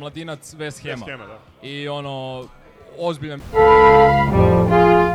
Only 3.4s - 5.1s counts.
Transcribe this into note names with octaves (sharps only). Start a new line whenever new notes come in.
C#2 A4 F5 B5
A1 F2 F3 G3
F4 G#4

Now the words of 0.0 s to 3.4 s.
mladinac West Hama. West Hama, da. I ono, ozbiljan